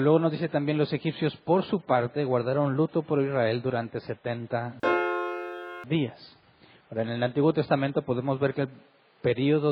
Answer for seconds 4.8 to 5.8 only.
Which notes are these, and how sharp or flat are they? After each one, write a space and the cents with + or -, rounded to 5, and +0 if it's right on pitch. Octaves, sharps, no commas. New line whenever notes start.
F4 +20 A4 -30 C5 +25